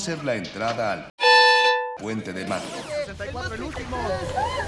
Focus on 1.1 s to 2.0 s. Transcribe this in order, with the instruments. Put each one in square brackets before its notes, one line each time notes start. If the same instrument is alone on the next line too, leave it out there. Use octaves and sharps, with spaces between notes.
[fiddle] B4 A5